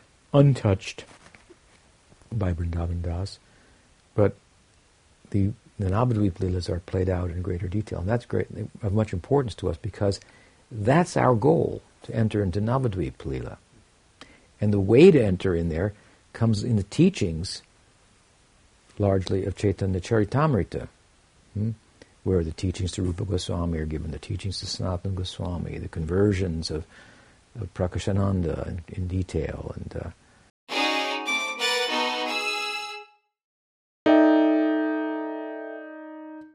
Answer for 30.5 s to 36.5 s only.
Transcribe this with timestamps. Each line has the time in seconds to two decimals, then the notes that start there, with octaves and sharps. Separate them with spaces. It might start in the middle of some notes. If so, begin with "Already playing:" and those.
30.70 C#4 D#4 F#4 G#4 D5
31.25 A3 C4 D6
31.58 A#4 B4 F#5 D6 F#6 A6
31.88 B3 D#4 F#4 A4
32.23 G#4 E6
34.06 D#4 A4 D5 E5 G5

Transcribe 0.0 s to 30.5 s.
untouched by Vrindavan Das, but the, the Navadvip Leelas are played out in greater detail, and that's great, of much importance to us because that's our goal, to enter into Navadvip Leela. And the way to enter in there comes in the teachings, largely of Chaitanya Charitamrita, hmm? where the teachings to Rupa Goswami are given, the teachings to Sanatana Goswami, the conversions of Prakashananda in, in detail, and uh,